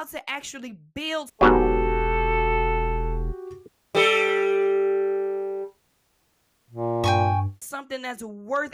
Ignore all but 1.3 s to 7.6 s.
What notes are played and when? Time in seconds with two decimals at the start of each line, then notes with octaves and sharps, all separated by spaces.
1.41 E1 G#2 B2 F#3 F#4 G4 A4
3.95 G3 A4
6.71 A#2
7.04 G2 G5 G#5 C#6